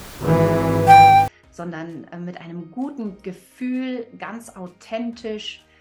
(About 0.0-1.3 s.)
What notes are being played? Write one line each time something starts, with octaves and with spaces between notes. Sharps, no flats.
G#1 E3
G5